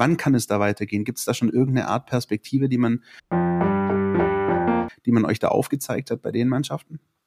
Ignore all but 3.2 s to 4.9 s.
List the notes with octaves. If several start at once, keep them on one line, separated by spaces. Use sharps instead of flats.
F2 F3
G2 G3
G2 G3
F3
G2 G3
F2 F3
A#3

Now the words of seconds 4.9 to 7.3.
die man euch da aufgezeigt hat bei den Mannschaften?